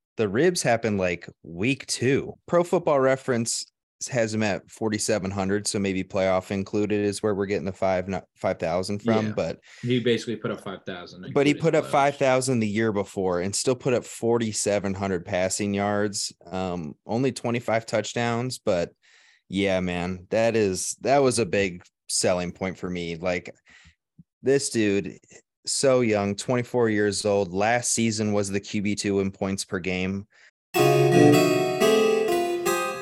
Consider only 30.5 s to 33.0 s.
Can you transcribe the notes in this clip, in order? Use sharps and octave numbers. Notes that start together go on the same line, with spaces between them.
C#3 D#4 F4 F#4 A5
B2 D3 F3
D#4 F#4 E5
A3 C4 G4 G#4
F4 B4
G4 C5 G#5 D#6